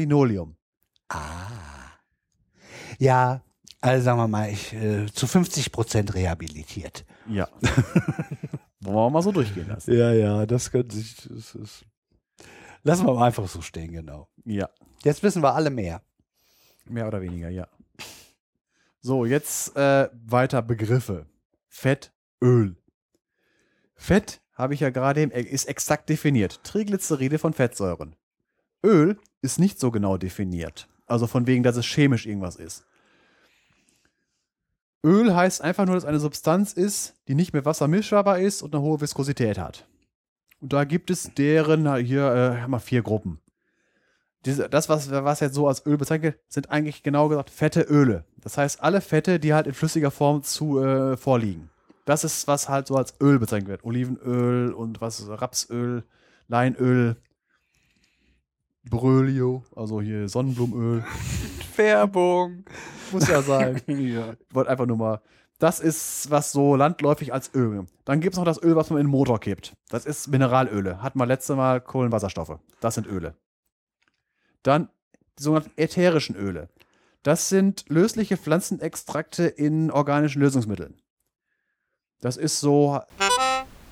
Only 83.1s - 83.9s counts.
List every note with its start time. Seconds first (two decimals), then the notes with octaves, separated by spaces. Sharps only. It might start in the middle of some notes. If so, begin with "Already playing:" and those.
83.20 G3
83.29 B4
83.37 C4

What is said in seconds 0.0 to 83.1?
Linoleum. Ja, also sagen wir mal, ich äh, zu 50 Prozent rehabilitiert. Ja. Wollen wir mal so durchgehen lassen. Ja, ja, das könnte sich. Das ist Lassen wir mal einfach so stehen, genau. Ja. Jetzt wissen wir alle mehr. Mehr oder weniger, ja. So, jetzt äh, weiter Begriffe. Fett, Öl. Fett, habe ich ja gerade eben, ist exakt definiert. Triglyceride von Fettsäuren. Öl ist nicht so genau definiert. Also von wegen, dass es chemisch irgendwas ist. Öl heißt einfach nur, dass eine Substanz ist, die nicht mit Wasser mischbar ist und eine hohe Viskosität hat. Und da gibt es deren, hier äh, haben wir vier Gruppen diese, das, was, was jetzt so als Öl bezeichnet, wird, sind eigentlich genau gesagt fette Öle. Das heißt, alle Fette, die halt in flüssiger Form zu äh, vorliegen. Das ist, was halt so als Öl bezeichnet wird. Olivenöl und was Rapsöl, Leinöl, Brölio, also hier Sonnenblumenöl. Werbung. Muss ja sein. ja. Ich wollte einfach nur mal. Das ist, was so landläufig als Öl. Dann gibt es noch das Öl, was man in den Motor kippt. Das ist Mineralöle. Hatten wir letzte Mal Kohlenwasserstoffe. Das sind Öle. Dann die sogenannten ätherischen Öle. Das sind lösliche Pflanzenextrakte in organischen Lösungsmitteln. Das ist so